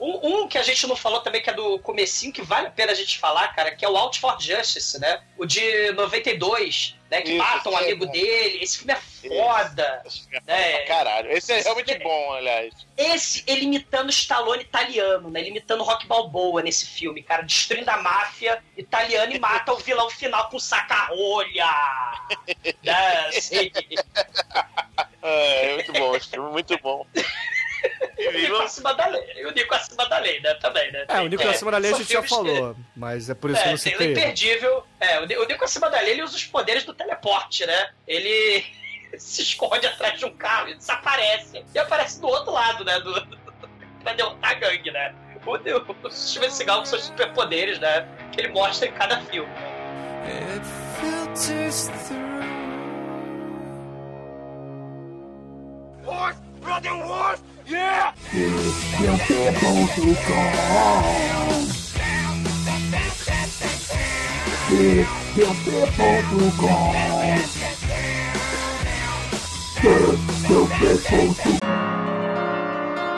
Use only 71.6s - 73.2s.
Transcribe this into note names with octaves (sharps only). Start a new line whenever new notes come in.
A1 G#2 F3 G#3 C#5
D5
D5
F4
D4
D4
F4